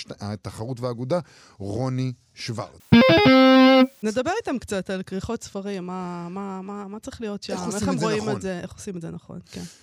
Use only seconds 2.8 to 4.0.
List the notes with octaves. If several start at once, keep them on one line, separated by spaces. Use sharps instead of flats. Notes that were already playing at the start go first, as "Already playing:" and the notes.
A#3
C5
E4
G#4
C4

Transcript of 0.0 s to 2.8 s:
התחרות והאגודה, רוני שוורץ.